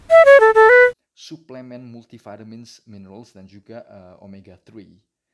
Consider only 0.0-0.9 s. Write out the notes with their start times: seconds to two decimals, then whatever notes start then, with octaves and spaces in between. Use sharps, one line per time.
0.11 E5
0.25 C#5
0.40 A4
0.55 A4
0.69 B4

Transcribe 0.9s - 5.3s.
suplemen multivitamins, minerals dan juga uh, omega 3